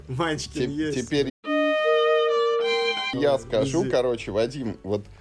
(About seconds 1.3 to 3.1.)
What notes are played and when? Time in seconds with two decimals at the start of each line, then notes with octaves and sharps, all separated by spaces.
1.46 D4 D#5
1.85 A#4
2.32 D5
2.62 G5 C6